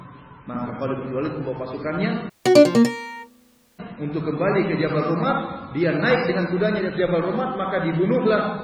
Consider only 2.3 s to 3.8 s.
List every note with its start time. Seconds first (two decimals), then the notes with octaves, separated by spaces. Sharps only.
2.45 F#4
2.55 D4
2.65 F3
2.75 A#3
2.85 A#4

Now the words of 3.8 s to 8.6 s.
untuk kembali ke Jabal Rumah. Dia naik dengan kudanya di Jabal Rumah, maka dibunuhlah